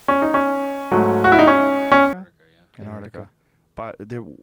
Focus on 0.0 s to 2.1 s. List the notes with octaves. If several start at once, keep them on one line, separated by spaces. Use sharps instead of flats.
C#4
D#4
C#4
G#2 F#3 A3
F#4
E4
D#4
C#4
C#4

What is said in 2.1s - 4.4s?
Antarctica, yeah. Antarctica. Antarctica. But there